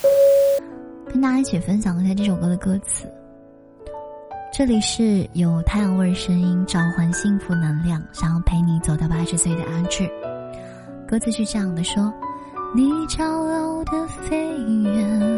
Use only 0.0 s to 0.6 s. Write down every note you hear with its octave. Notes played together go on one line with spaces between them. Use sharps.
C#5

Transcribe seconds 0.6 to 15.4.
跟大家一起分享一下这首歌的歌词。这里是有太阳味声音召唤幸福能量，想要陪你走到八十岁的阿志。歌词是这样的：说，你骄傲的飞远，